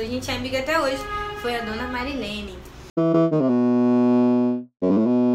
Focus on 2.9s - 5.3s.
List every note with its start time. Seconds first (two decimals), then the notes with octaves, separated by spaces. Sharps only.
2.97 E3
3.14 E3
3.32 D#3
3.40 C3
3.48 B2
4.82 F#2
4.90 G2
4.97 A2
5.06 B2